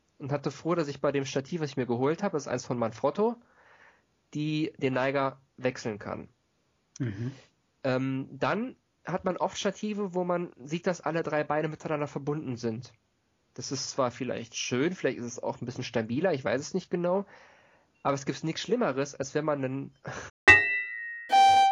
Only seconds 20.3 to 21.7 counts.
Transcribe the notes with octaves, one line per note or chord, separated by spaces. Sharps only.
A#6 B6 E7
G5